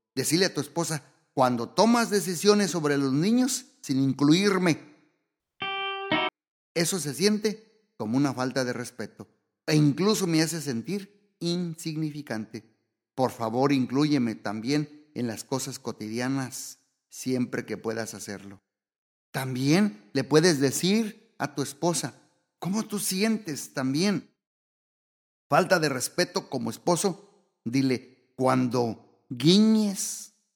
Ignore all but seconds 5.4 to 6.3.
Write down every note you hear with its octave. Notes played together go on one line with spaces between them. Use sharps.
G4
D#4 E4 F#4 G4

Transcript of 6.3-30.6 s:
Eso se siente como una falta de respeto e incluso me hace sentir insignificante. Por favor, inclúyeme también en las cosas cotidianas siempre que puedas hacerlo. También le puedes decir a tu esposa cómo tú sientes también. Falta de respeto como esposo, dile, cuando guiñes